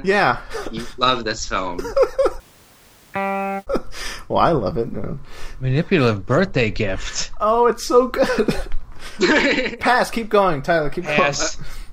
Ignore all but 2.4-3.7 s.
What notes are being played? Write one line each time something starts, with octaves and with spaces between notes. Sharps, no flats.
G3